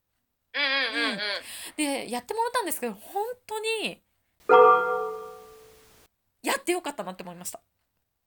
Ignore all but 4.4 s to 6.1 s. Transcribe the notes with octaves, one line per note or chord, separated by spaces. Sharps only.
A4 B4 F#5 A#5 D6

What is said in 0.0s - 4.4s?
うんうんうん。うん、でやってもらったんですけど本当に